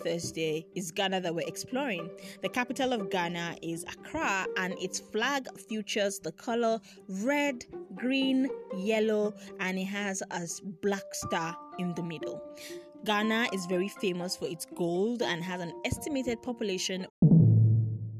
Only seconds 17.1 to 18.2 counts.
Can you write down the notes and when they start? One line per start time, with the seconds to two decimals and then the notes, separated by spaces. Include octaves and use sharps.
17.22 D3
17.31 D#3
17.40 A2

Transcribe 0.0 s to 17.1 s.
Thursday is Ghana that we're exploring. The capital of Ghana is Accra, and its flag features the color red, green, yellow, and it has a black star in the middle. Ghana is very famous for its gold and has an estimated population